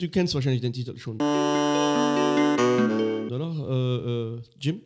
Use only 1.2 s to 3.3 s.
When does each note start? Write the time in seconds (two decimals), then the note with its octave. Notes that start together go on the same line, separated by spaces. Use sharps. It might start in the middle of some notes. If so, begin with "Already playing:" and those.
Already playing: D3 D4
1.34 F#4
1.55 D4
1.75 B4
1.96 B3
2.16 F#4
2.37 D4
2.58 B2 F#4
2.78 A3
2.88 A2
2.99 A4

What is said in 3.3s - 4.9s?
oder? Äh, äh, Jim?